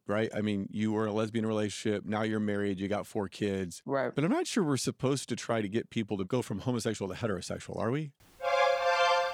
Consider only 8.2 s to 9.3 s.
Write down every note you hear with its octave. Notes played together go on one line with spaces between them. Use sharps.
C5 C#5 F5 G#5 C6 D6
C5 F5 A5 C6 D6 G6